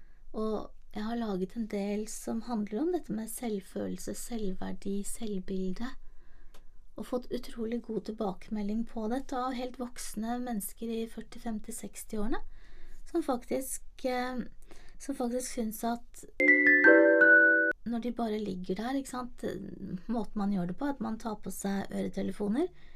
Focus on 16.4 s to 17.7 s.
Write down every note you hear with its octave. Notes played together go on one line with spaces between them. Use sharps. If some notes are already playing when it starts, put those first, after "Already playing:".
Already playing: D4 F#4 C5 C7
B6
A6
E4 G4 B4 D5 G6
F#6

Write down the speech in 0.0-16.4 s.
Og jeg har laget en del som handler om dette med selvfølelse, selvverdi, selvbilde. Og fått utrolig god tilbakemelding på dette av helt voksne mennesker i 40-50-60-årene. Som faktisk, eh, som faktisk syns at